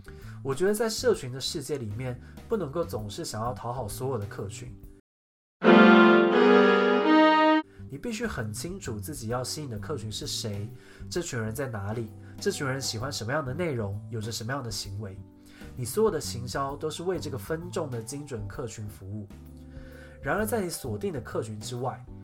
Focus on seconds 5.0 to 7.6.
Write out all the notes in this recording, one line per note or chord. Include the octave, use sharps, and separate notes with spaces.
F3 G3 A3 B3 F4
G3 B3 G#4 A#4
D#4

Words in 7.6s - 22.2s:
你必须很清楚自己要吸引的客群是谁，这群人在哪里，这群人喜欢什么样的内容，有着什么样的行为。你所有的行销都是为这个分众的精准客群服务。然而，在你锁定的客群之外，